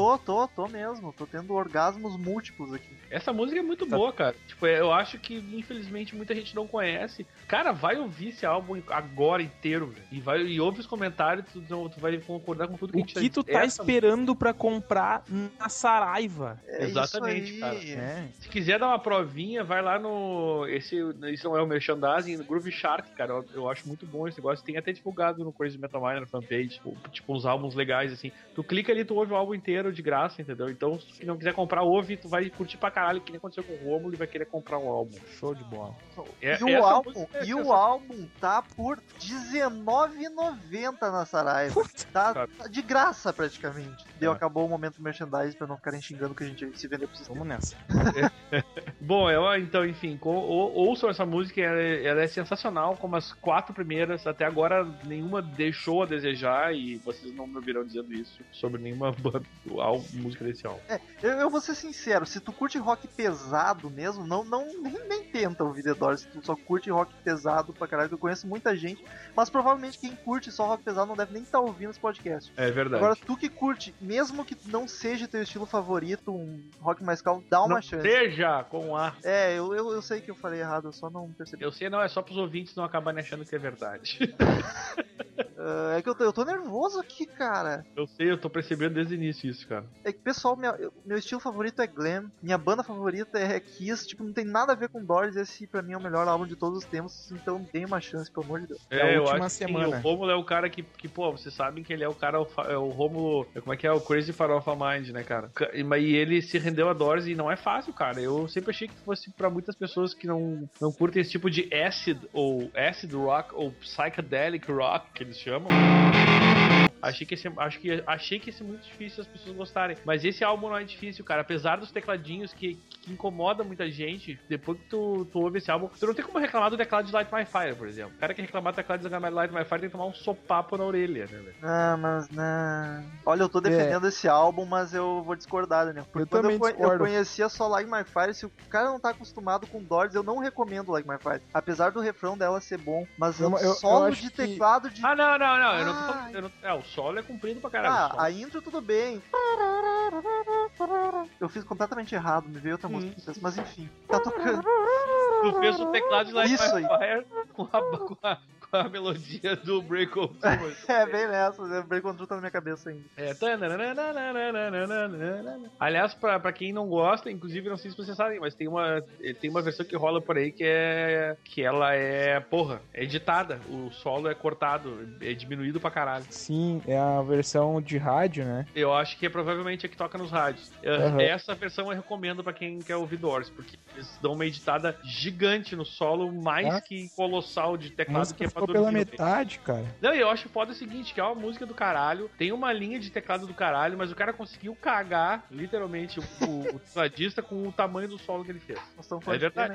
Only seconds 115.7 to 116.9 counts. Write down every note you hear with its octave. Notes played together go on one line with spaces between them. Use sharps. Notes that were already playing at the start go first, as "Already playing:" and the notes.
Already playing: D3 F3
E3 G#3
E3 G#3
F3 A3
E3 G#3
D3 F3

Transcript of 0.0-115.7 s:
tô, tô, tô mesmo. Tô tendo orgasmos múltiplos aqui. Essa música é muito boa, cara. Tipo, é, eu acho que, infelizmente, muita gente não conhece. Cara, vai ouvir esse álbum agora inteiro, velho. E, vai, e ouve os comentários, tu, tu- tu vai concordar com tudo que a O gente que tu tá Essa- esperando pra comprar na Saraiva? É Exatamente, isso cara. É. Se quiser dar uma provinha, vai lá no. Esse, esse não é o merchandising, no Groove Shark, cara. Eu, eu acho muito bom esse negócio. Tem até divulgado no Crazy Metal Miner fanpage. Tipo, tipo, uns álbuns legais, assim. Tu clica ali, tu ouve o álbum inteiro de graça, entendeu? Então, se não quiser comprar, ouve, tu vai curtir pra caralho, que nem aconteceu com o Romulo e vai querer comprar um álbum. Show de bola. É- E o, álbum, música é e o álbum tá por R$19,90 na Saraiva. Tá, tá de graça praticamente. Deu, É. acabou o momento do merchandising pra não ficarem xingando que a gente se vender pro sistema. Vamos nessa. Bom, eu, então, enfim, ou- ouçam essa música, ela, é- ela é sensacional, como as quatro primeiras. Até agora, nenhuma deixou a desejar, e vocês não me ouvirão dizendo isso sobre nenhuma banda, álbum, música desse álbum. Eu, eu vou ser sincero, se tu curte rock pesado mesmo, não, não nem, nem tenta ouvir The Doors, se tu só curte rock pesado pra caralho, que eu conheço muita gente, mas provavelmente quem curte só rock pesado não deve nem estar ouvindo esse podcast. É verdade. Agora, tu que curte, mesmo que não seja teu estilo favorito, um rock mais calmo, dá uma não chance. seja com A. É, eu, eu, eu sei que eu falei errado, eu só não percebi. Eu sei, não, é só pros ouvintes não acabarem achando que é verdade. Ah, é que eu tô, eu tô nervoso aqui, cara. eu sei, eu tô percebendo desde o início isso, cara. É que, pessoal, minha- eu- meu estilo favorito é glam, minha banda favorita é Kiss, tipo, não tem nada a ver com Doors, esse pra mim é o melhor álbum de todos os tempos, então dê uma chance, pelo amor de Deus. É a eu acho que sim, semana. o Rômulo é o cara que, que, pô, vocês sabem que ele é o cara, é o Rômulo, como é que é? O Crazy Farofa Mind, né, cara? Ca- E mas ele se rendeu a Doors e não é fácil, cara. Eu sempre achei que fosse pra muitas pessoas que não, não curtem esse tipo de acid ou acid rock ou psychedelic rock que eles chamam.